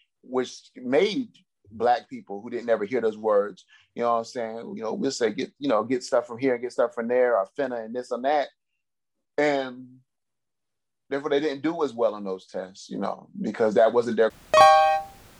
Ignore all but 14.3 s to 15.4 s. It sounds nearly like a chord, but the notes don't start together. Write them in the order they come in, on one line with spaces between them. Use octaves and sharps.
D#5 C#6 G5